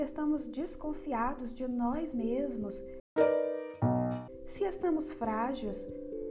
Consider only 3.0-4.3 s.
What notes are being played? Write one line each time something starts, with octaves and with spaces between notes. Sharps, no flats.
D#4 A#4 B4 D5
B1